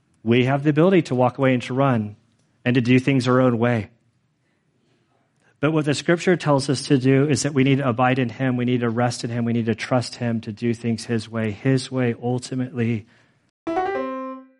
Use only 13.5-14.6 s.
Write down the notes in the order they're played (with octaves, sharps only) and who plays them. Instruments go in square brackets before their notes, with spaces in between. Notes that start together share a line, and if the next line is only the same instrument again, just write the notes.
[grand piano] E4
F#4
G4
C4